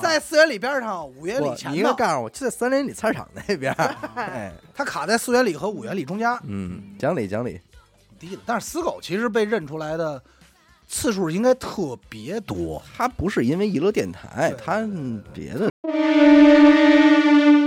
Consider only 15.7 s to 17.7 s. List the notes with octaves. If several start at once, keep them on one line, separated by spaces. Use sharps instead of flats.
D4 D#4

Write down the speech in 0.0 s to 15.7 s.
在四元里边上，五元里前头，你应该告诉我，就在三元里菜市场那边儿。哎，他卡在四元里和五元里中间，嗯，讲理讲理，低的。但是死狗其实被认出来的次数应该特别多，他不是因为娱乐电台，对他嗯别的事儿。